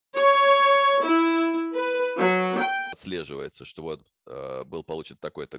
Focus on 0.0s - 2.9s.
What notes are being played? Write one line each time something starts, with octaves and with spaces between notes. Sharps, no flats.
C#5
E4
B4
F#3
G5